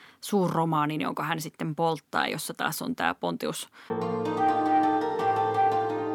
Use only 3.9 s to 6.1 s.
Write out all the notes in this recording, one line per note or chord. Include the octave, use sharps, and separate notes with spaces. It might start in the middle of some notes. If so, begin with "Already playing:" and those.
Already playing: A2 F3 A#3 A4
F4
D#4
G4
F4
G4
A4
A#4
A2 A3 C4 G4
A4
G4
F4
D#4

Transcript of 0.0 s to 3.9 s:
suurromaanin, jonka hän sitten polttaa, jossa taas on tämä Pontius